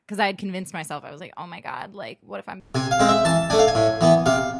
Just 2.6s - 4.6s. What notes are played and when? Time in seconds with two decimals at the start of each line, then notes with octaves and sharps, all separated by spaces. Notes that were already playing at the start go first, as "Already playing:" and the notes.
2.75 C3 G#5
2.91 F5
3.00 G#3 C4
3.09 E5
3.25 E3 A5
3.50 A3 D4 G#5
3.59 F5
3.68 G#5
3.75 A2
4.01 E3 B3
4.26 C3 F5